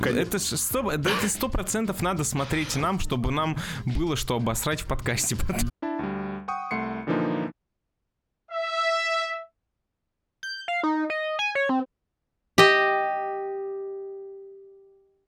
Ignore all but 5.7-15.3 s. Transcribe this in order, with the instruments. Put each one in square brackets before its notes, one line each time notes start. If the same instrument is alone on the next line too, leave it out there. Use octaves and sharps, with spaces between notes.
[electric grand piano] D4 E4 A5
D2 G3
F#5 G5 C#6 D#6
C2 A3 F#5 C6 C7 C#7
A#2 D3 E3 F3 A#3 D#4
[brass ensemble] E5
[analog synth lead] G6
F5
D#4
D#5
G#5
C#5
C4
[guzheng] G4 D#5